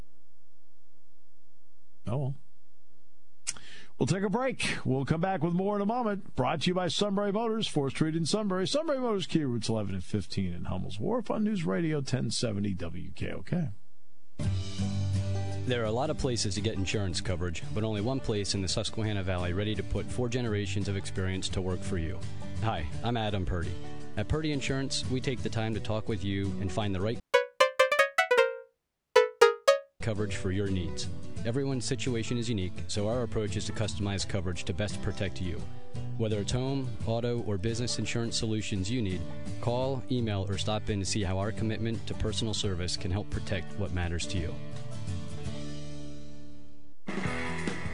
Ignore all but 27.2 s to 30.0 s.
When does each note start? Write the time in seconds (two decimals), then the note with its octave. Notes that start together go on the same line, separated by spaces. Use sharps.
27.34 B4 C#5
27.60 C5 D5
27.79 C5 D5
27.92 D5
27.99 C#5 D#5
28.18 E5 F#5
28.31 B4
28.37 A#4 C5
29.16 A4 B4
29.41 G#4 A#4
29.68 C#5 D#5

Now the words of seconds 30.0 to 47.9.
coverage for your needs. Everyone's situation is unique, so our approach is to customize coverage to best protect you. Whether it's home, auto, or business insurance solutions you need, call, email, or stop in to see how our commitment to personal service can help protect what matters to you.